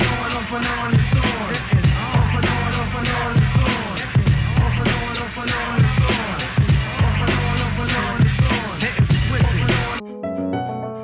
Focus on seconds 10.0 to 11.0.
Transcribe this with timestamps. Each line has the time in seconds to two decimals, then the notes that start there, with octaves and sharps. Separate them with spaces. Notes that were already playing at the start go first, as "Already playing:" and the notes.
Already playing: G#3
10.09 B3
10.23 F#2 E5
10.38 F#2
10.53 B2 F#5
10.69 A3
10.82 A3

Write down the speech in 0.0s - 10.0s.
on, off and on, it's on. Off and on, off and on, it's on. Off and on, off and on, it's on. Off and on, off and on, it's on. Off and on,